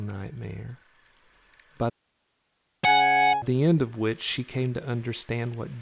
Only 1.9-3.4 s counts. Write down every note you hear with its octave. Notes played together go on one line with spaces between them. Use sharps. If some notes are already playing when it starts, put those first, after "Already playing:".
C#3 F#5 G#5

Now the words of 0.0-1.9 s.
nightmare, by